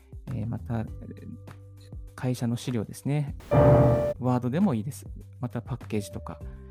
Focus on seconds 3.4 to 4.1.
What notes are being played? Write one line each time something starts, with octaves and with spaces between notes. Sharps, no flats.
E1 D2 C#3 D5